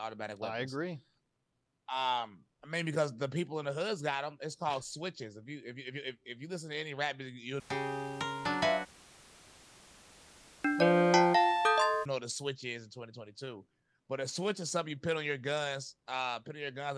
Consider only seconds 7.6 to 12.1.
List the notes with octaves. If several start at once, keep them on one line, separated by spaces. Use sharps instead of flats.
C#3 G4 G#4
A#4 C6
F#3 D4
F4 F#4 B4 E5 G#5
D4
F3 B4 D5
F4 G5 A5
F5 A5
A4 D#6 G6
D#5 C6 A6